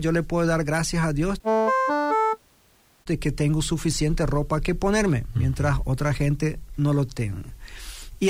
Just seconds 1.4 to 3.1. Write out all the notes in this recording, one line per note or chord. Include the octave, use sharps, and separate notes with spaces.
A3
C5
D4
A4